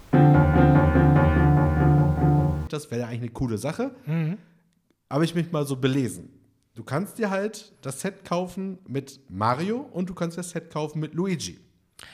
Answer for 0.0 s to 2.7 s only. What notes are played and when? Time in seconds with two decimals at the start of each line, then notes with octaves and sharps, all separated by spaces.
0.13 D3 F3 C4
0.34 D#2
0.53 D3 F3 C4
0.75 D#2
0.95 D3 F3 C4
1.16 D#2
1.36 D3 F3
1.57 D#2
1.77 D3 F3
1.98 D#2
2.17 D3 F3
2.38 D#2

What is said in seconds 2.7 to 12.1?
das wäre ja eigentlich eine coole Sache. Habe ich mich mal so belesen. Du kannst dir halt das Set kaufen mit Mario und du kannst das Set kaufen mit Luigi.